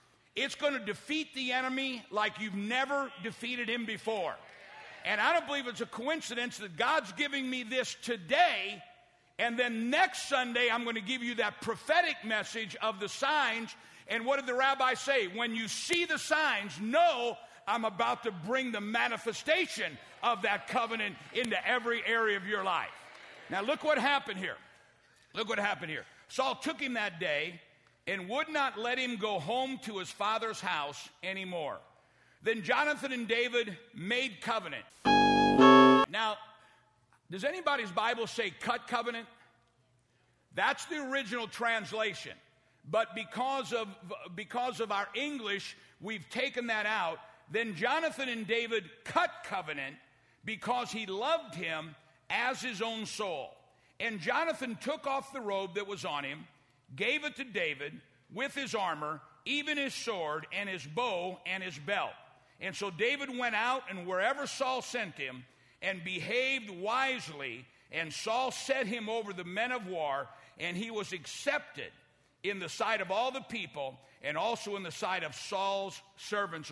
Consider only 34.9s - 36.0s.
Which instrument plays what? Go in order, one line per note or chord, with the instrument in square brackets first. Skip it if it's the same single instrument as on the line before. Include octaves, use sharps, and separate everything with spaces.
[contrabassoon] G1 [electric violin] G#5
[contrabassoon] C3 [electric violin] A4 C#5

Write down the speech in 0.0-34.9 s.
It's going to defeat the enemy like you've never defeated him before. And I don't believe it's a coincidence that God's giving me this today. And then next Sunday, I'm going to give you that prophetic message of the signs. And what did the rabbi say? When you see the signs, know I'm about to bring the manifestation of that covenant into every area of your life. Now, look what happened here. Look what happened here. Saul took him that day and would not let him go home to his father's house anymore. Then Jonathan and David made covenant.